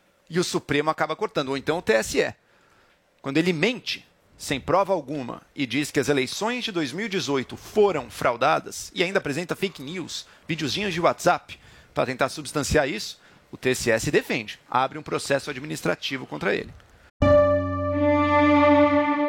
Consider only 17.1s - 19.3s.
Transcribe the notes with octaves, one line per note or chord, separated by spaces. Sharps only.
F#2 C#4 D5
D4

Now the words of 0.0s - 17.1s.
E o Supremo acaba cortando, ou então o TSE. Quando ele mente, sem prova alguma, e diz que as eleições de 2018 foram fraudadas, e ainda apresenta fake news, videozinhos de WhatsApp, para tentar substanciar isso, o TSE se defende, abre um processo administrativo contra ele.